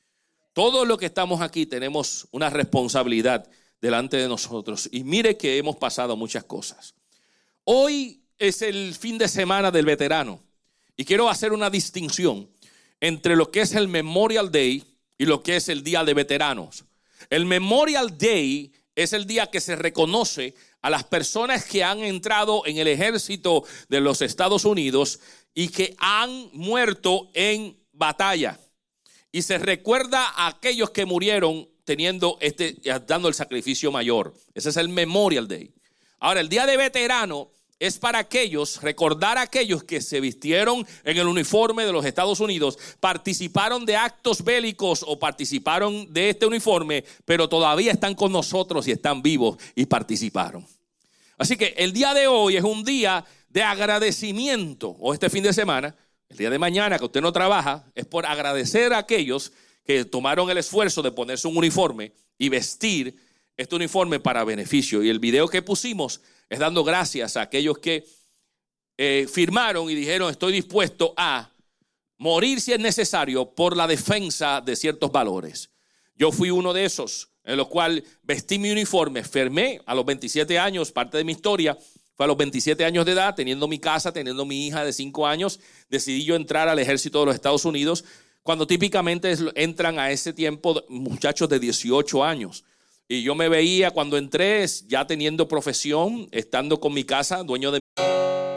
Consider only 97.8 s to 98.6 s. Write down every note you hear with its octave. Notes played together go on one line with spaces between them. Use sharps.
C#3 F#3 A#4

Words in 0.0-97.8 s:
Todo lo que estamos aquí tenemos una responsabilidad delante de nosotros. Y mire que hemos pasado muchas cosas. Hoy es el fin de semana del veterano. Y quiero hacer una distinción entre lo que es el Memorial Day y lo que es el Día de Veteranos. El Memorial Day es el día que se reconoce a las personas que han entrado en el ejército de los Estados Unidos y que han muerto en batalla. Y se recuerda a aquellos que murieron teniendo este, dando el sacrificio mayor. Ese es el Memorial Day. Ahora, el día de veterano es para aquellos, recordar a aquellos que se vistieron en el uniforme de los Estados Unidos, participaron de actos bélicos o participaron de este uniforme, pero todavía están con nosotros y están vivos y participaron. Así que el día de hoy es un día de agradecimiento, o este fin de semana, el día de mañana que usted no trabaja, es por agradecer a aquellos que tomaron el esfuerzo de ponerse un uniforme y vestir este uniforme para beneficio. Y el video que pusimos es dando gracias a aquellos que eh, firmaron y dijeron estoy dispuesto a morir si es necesario por la defensa de ciertos valores. Yo fui uno de esos, en los cual vestí mi uniforme, fermé a los 27 años, parte de mi historia fue a los 27 años de edad, teniendo mi casa, teniendo mi hija de 5 años, decidí yo entrar al ejército de los Estados Unidos, cuando típicamente entran a ese tiempo muchachos de 18 años. Y yo me veía cuando entré ya teniendo profesión, estando con mi casa, dueño de